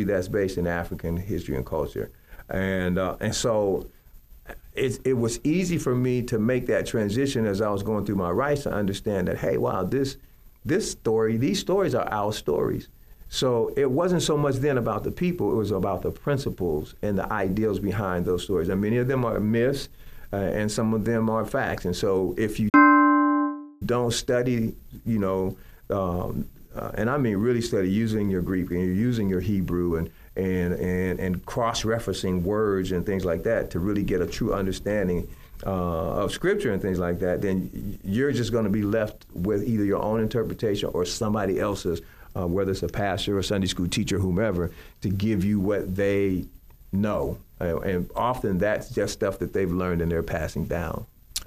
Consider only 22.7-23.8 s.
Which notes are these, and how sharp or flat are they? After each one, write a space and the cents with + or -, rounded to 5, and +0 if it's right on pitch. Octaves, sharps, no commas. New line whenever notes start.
D4 +0 C6 +0